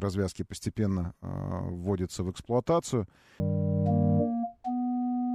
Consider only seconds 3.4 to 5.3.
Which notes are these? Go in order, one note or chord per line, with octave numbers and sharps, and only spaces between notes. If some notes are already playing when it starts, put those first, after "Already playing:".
Already playing: G2 D#3 G3
A#3
B3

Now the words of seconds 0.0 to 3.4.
развязки постепенно э, вводятся в эксплуатацию.